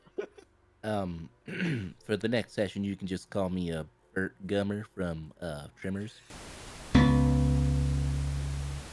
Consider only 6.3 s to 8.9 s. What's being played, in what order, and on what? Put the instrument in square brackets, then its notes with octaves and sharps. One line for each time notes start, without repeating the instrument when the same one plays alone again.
[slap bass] C#2 B3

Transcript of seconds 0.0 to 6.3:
Um, for the next session, you can just call me a Burt Gummer from uh, Tremors.